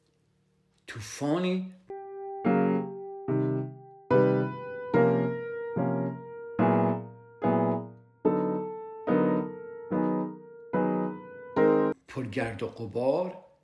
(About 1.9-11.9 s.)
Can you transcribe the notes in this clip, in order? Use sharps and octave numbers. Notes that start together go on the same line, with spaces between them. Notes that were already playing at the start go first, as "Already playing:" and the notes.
Already playing: G4
C#3 F#3 A#3
C3 D#3 G3
C3 D#3 G3 B4
C3 F3 A#3 C#4 A#4
C3 F3 A#3 C#4
A#2 F#3 B3 E4 G#4
A#2 F#3 B3 E4 G#4
D3 F#3 B3 D#4 A4
D3 F#3 B3 D#4 A#4
D#3 F#3 B3 D#4 G#4
D#3 F#3 B3 D#4 G#4 B4
D#3 G#3 C4 D#4 A#4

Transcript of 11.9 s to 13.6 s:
پرگرد و قبار